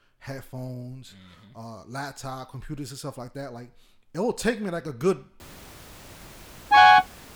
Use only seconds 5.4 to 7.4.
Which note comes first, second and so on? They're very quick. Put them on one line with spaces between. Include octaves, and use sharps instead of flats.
G#5 C#6 F#5